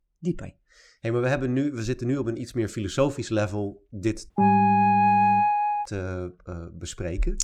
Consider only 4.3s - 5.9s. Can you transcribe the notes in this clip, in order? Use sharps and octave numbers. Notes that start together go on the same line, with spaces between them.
G#2 G3 G#5